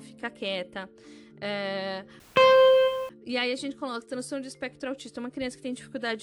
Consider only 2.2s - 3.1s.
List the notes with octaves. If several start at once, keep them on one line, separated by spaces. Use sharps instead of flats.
C5